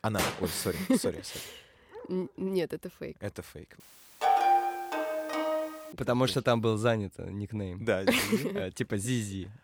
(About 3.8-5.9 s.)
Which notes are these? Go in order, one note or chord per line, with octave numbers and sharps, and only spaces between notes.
A4 C#5 F#5 G5
F4 G5
D#4 A4
D#4 D#5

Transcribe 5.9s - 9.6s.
Потому что там был занят никнейм. Да, Зизи. Э, Типа Зизи.